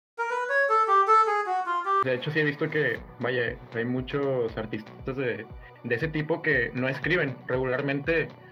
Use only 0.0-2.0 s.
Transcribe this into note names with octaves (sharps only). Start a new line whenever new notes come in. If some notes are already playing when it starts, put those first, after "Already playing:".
A#4
B4
C#5
A4
G4
A4
G#4
F#4
F4
G4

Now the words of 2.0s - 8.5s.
De hecho, sí he visto que, vaya, hay muchos artistas de, ese tipo que no escriben regularmente.